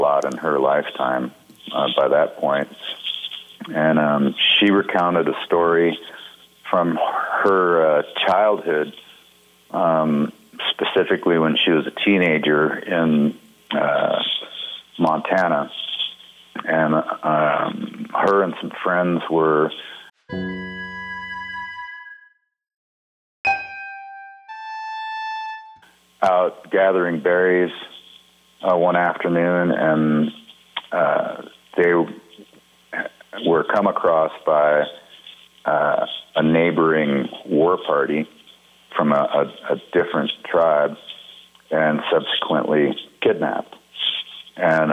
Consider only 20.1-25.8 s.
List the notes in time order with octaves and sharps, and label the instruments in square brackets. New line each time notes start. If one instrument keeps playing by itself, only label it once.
[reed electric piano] C#2 F#2 [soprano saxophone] B4 [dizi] G#6
[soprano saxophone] B5
[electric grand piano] G5 D#7
[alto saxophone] A5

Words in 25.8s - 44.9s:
out gathering berries uh, one afternoon, and uh, they were come across by uh, a neighboring war party from a, a, a different tribe and subsequently kidnapped. And